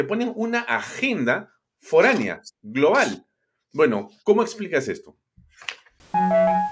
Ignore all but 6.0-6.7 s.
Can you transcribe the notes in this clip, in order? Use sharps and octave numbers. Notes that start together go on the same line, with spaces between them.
F#3 G#5
E5
G#5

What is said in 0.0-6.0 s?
te ponen una agenda foránea, global. Bueno, ¿cómo explicas esto?